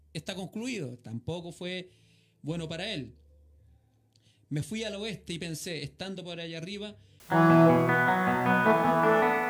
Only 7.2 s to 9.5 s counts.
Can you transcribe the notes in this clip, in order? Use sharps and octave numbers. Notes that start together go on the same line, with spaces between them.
E3 F#3
B2
B2
B3
F#3
B2
F#3 B3
E3 A3
E3 B3
A3 D4
B3